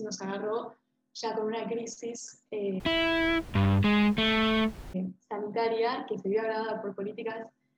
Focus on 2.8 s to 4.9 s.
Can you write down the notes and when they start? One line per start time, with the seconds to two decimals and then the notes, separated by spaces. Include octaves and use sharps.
2.86 E4
3.55 G2
3.84 G#3
4.18 A3